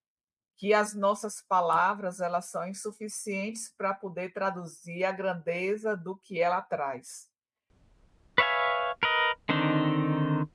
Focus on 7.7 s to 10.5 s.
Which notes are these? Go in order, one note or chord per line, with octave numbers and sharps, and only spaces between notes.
B4 C#5 E5 F5 G#5
A#4 B4 D#5
D3 D#3 C4 D4 D#4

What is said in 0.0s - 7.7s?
que as nossas palavras elas são insuficientes para poder traduzir a grandeza do que ela traz.